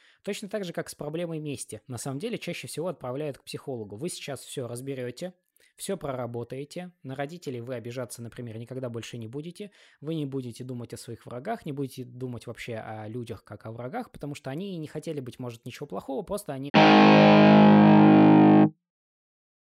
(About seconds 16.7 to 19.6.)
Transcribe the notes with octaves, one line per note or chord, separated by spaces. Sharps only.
G#2 D#3 G#3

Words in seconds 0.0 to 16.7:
Точно так же, как с проблемой мести. На самом деле, чаще всего отправляют к психологу. Вы сейчас все разберете, все проработаете, на родителей вы обижаться, например, никогда больше не будете, вы не будете думать о своих врагах, не будете думать вообще о людях как о врагах, потому что они не хотели быть, может, ничего плохого, просто они